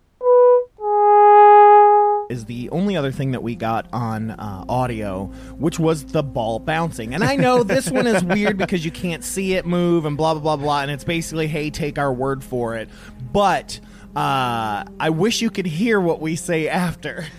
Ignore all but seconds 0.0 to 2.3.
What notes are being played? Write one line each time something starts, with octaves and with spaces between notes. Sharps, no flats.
B4
G#4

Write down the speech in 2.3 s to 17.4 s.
is the only other thing that we got on uh, audio, which was the ball bouncing. And I know this one is weird because you can't see it move and blah, blah, blah, blah. And it's basically, hey, take our word for it. But uh, I wish you could hear what we say after.